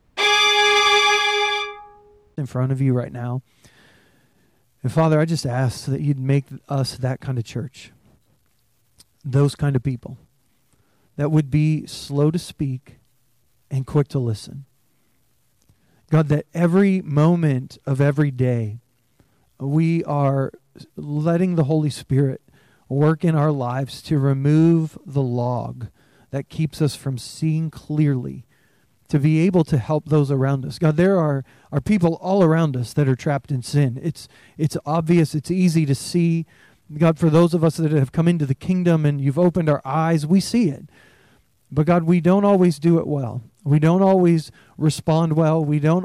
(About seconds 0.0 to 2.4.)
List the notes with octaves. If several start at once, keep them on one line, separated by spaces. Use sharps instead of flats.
G#4 D6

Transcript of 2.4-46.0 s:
in front of you right now. And Father, I just ask that you'd make us that kind of church, those kind of people that would be slow to speak and quick to listen. God, that every moment of every day we are letting the Holy Spirit work in our lives to remove the log that keeps us from seeing clearly to be able to help those around us. God, there are, are people all around us that are trapped in sin. It's, it's obvious, it's easy to see. God, for those of us that have come into the kingdom and you've opened our eyes, we see it. But God, we don't always do it well. We don't always respond well. We don't